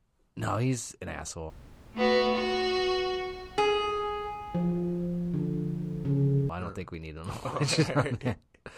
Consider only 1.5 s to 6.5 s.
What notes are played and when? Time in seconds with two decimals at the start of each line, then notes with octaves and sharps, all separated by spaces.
1.94 A3 B3 F#4
2.34 F#4
3.58 G#4
4.55 F3
5.34 D3
6.05 C#3